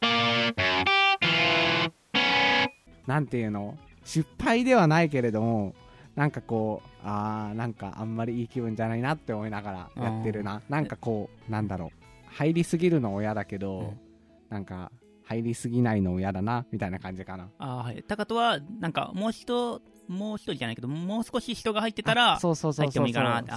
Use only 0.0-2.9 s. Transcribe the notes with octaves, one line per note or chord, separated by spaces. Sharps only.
A#3 D5
F#2
G4
E3 F4
B3 C#4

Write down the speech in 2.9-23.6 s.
うなんていうの失敗ではないけれどもなんかこうあーなんかあんまりいい気分じゃないなって思いながらやってるな。なんかこうなんだろう。入りすぎるのも嫌だけど、うん。なんか入りすぎないのも嫌だなみたいな感じかなあはい。タカトは、なんか、もう一、もう一人じゃないけど、もう少し人が入ってたら、そうそうそ入ってもいいうそうそうかな。